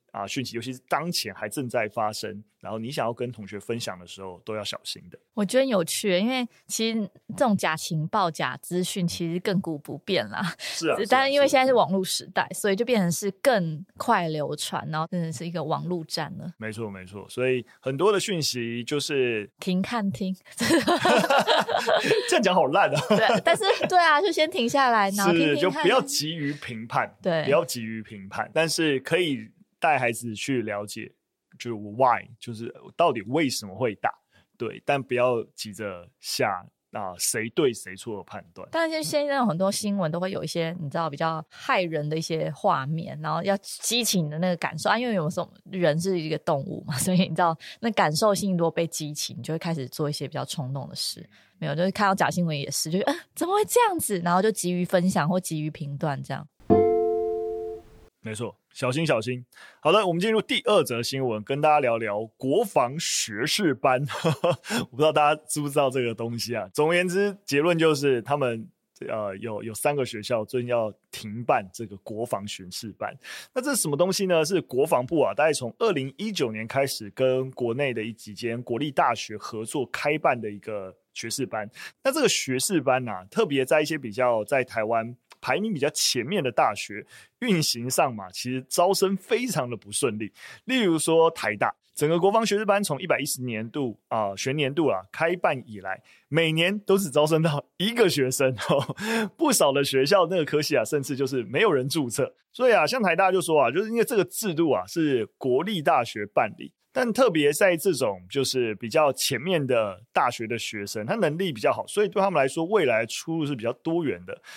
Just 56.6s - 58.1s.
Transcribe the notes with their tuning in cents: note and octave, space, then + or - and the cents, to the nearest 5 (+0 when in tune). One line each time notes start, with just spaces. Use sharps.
F4 +0 A4 +0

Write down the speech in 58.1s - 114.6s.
没错。小心小心！好的，我们进入第二则新闻，跟大家聊聊国防学士班。我不知道大家知不知道这个东西啊？总而言之，结论就是他们呃有有三个学校最近要停办这个国防学士班。那这是什么东西呢？是国防部啊，大概从二零一九年开始跟国内的一几间国立大学合作开办的一个学士班。那这个学士班啊，特别在一些比较在台湾。排名比较前面的大学运行上嘛，其实招生非常的不顺利。例如说台大，整个国防学士班从一百一十年度啊、学年度啊开办以来，每年都只招生到一个学生 哦。不少的学校那个科系啊，甚至就是没有人注册。所以啊，像台大就说啊，就是因为这个制度啊是国立大学办理。但特别在这种就是比较前面的大学的学生，他能力比较好，所以对他们来说，未来出路是比较多元的。